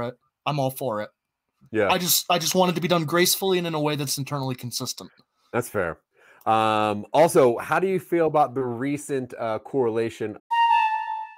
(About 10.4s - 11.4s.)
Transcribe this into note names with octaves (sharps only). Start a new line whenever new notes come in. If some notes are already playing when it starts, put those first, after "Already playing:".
A#5
A5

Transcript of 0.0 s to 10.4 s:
it, I'm all for it. Yeah, I just I just want it to be done gracefully and in a way that's internally consistent. that's fair. Um, also, how do you feel about the recent uh, correlation